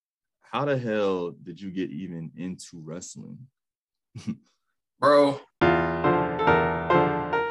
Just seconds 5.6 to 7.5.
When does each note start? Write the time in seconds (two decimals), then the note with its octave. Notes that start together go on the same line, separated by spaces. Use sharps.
5.61 E2 F4
6.04 D3 F3 C5
6.39 A4
6.47 E2 A#4
6.90 D3 F3 C5
7.33 A#4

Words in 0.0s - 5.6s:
how the hell did you get even into wrestling? Bro,